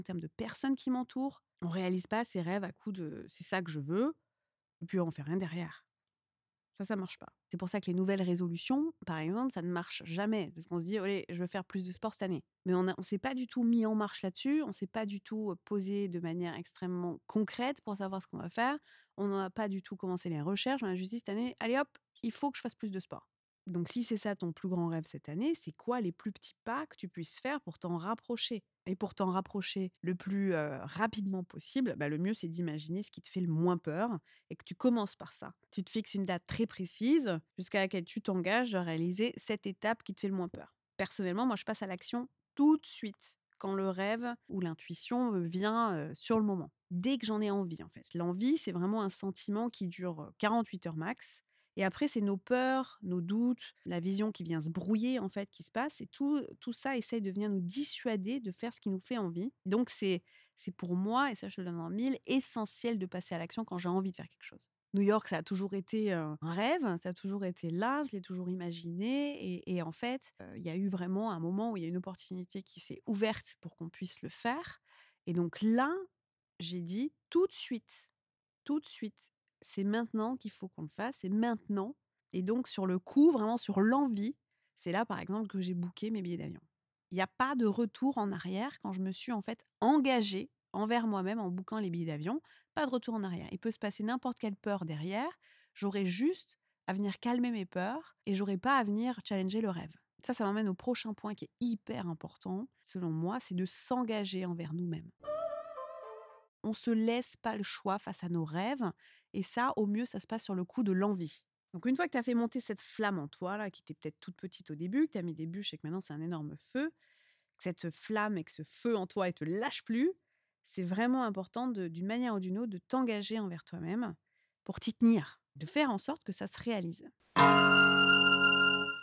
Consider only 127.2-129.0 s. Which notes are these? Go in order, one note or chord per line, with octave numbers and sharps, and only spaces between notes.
F#2 C#3 F6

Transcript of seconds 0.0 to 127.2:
en termes de personnes qui m'entourent? On réalise pas ces rêves à coup de c'est ça que je veux, et puis on fait rien derrière. Ça, ça marche pas. C'est pour ça que les nouvelles résolutions, par exemple, ça ne marche jamais. Parce qu'on se dit, allez, je veux faire plus de sport cette année. Mais on ne s'est pas du tout mis en marche là-dessus. On s'est pas du tout posé de manière extrêmement concrète pour savoir ce qu'on va faire. On n'a pas du tout commencé les recherches. On a juste dit cette année, allez hop, il faut que je fasse plus de sport. Donc si c'est ça ton plus grand rêve cette année, c'est quoi les plus petits pas que tu puisses faire pour t'en rapprocher? Et pour t'en rapprocher le plus rapidement possible, bah, le mieux c'est d'imaginer ce qui te fait le moins peur et que tu commences par ça. Tu te fixes une date très précise jusqu'à laquelle tu t'engages à réaliser cette étape qui te fait le moins peur. Personnellement, moi je passe à l'action tout de suite quand le rêve ou l'intuition vient sur le moment. Dès que j'en ai envie, en fait. L'envie, c'est vraiment un sentiment qui dure 48 heures max. Et après, c'est nos peurs, nos doutes, la vision qui vient se brouiller, en fait, qui se passe. Et tout, ça essaye de venir nous dissuader de faire ce qui nous fait envie. Donc, c'est, pour moi, et ça, je le donne en mille, essentiel de passer à l'action quand j'ai envie de faire quelque chose. New York, ça a toujours été un rêve, ça a toujours été là, je l'ai toujours imaginé. Et, en fait, il y a eu vraiment un moment où il y a une opportunité qui s'est ouverte pour qu'on puisse le faire. Et donc là, j'ai dit tout de suite, tout de suite, c'est maintenant qu'il faut qu'on le fasse, c'est maintenant. Et donc, sur le coup, vraiment sur l'envie, c'est là, par exemple, que j'ai booké mes billets d'avion. Il n'y a pas de retour en arrière quand je me suis en fait engagée envers moi-même en bouquant les billets d'avion. Pas de retour en arrière. Il peut se passer n'importe quelle peur derrière. J'aurais juste à venir calmer mes peurs et j'aurais pas à venir challenger le rêve. Ça, ça m'emmène au prochain point qui est hyper important, selon moi, c'est de s'engager envers nous-mêmes. On se laisse pas le choix face à nos rêves et ça, au mieux, ça se passe sur le coup de l'envie. Donc une fois que tu as fait monter cette flamme en toi, là, qui était peut-être toute petite au début, que tu as mis des bûches et que maintenant c'est un énorme feu, que cette flamme et que ce feu en toi, ne te lâche plus, c'est vraiment important, d'une manière ou d'une autre, de t'engager envers toi-même pour t'y tenir, de faire en sorte que ça se réalise.